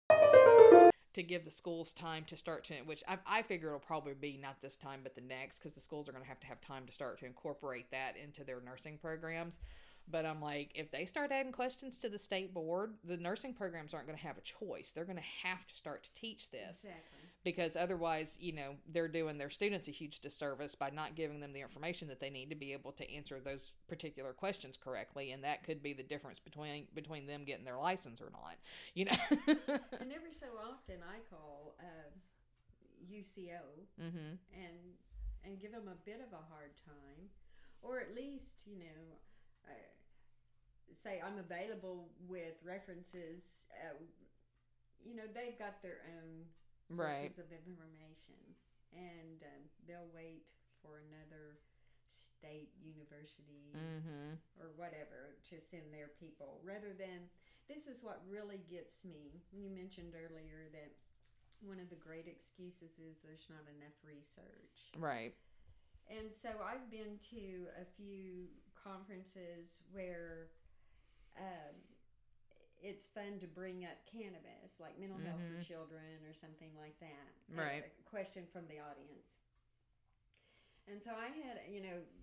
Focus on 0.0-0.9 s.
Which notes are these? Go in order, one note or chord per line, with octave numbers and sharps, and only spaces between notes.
D#5
D5
C5
A#4
A4
F4